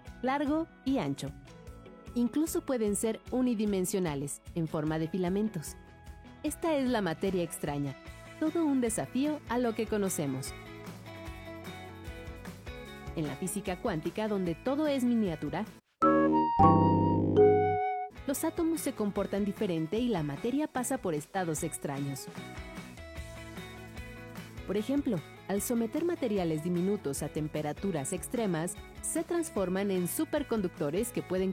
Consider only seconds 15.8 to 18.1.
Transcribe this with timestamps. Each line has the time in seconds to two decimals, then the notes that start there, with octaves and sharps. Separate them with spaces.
16.02 D#2 C#5 E6
16.32 A#5
16.59 G#1 G2 E3 G5 C#6
17.37 G#4 F#5